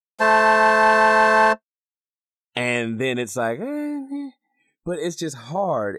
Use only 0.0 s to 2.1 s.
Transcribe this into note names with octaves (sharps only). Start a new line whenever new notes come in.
A3 C5 A5